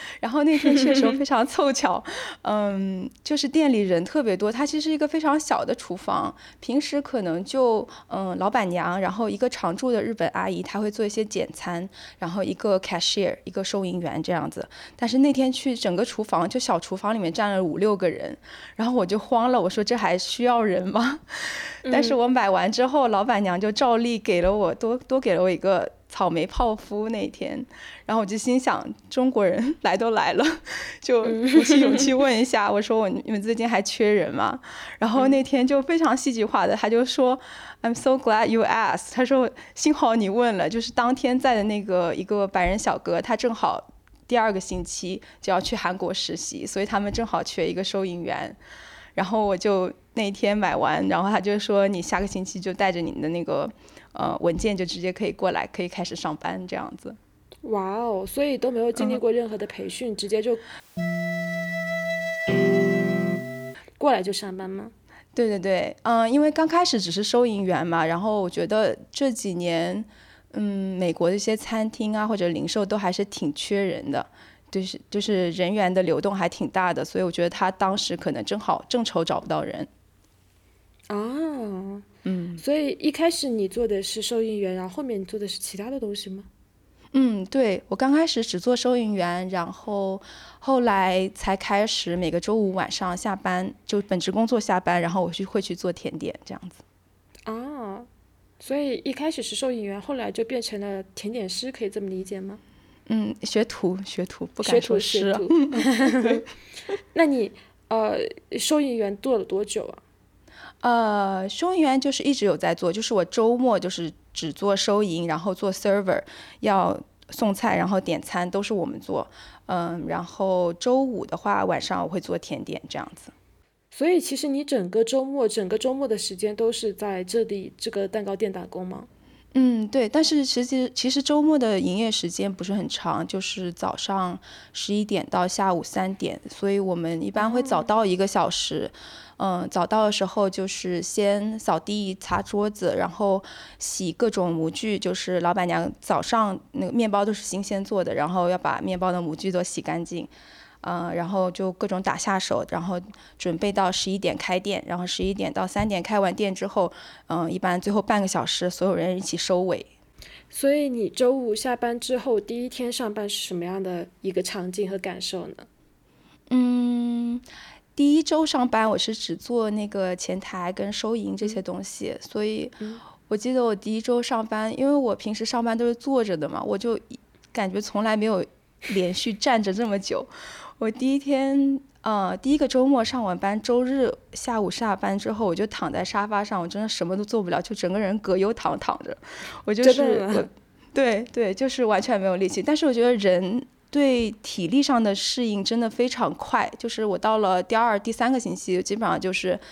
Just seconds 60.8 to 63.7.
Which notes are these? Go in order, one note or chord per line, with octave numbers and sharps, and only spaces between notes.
F3 E5
C3 F3 G3 B3 G4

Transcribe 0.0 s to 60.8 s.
然后那天去的时候非常凑巧，嗯，就是店里人特别多，它其实一个非常小的厨房，平时可能就嗯老板娘，然后一个常驻的日本阿姨，她会做一些简餐，然后一个 cashier，一个收银员这样子，但是那天去整个厨房就小厨房里面站了五六个人，然后我就慌了，我说这还需要人吗？但是我买完之后，老板娘。就照例给了我多多给了我一个草莓泡芙那天，然后我就心想，中国人来都来了，就鼓起勇气 问一下，我说我你们最近还缺人吗？然后那天就非常戏剧化的，他就说，I'm so glad you asked。他说幸好你问了，就是当天在的那个一个白人小哥，他正好第二个星期就要去韩国实习，所以他们正好缺一个收银员。然后我就那天买完，然后他就说你下个星期就带着你的那个呃文件就直接可以过来，可以开始上班这样子。哇哦，所以都没有经历过任何的培训，直接就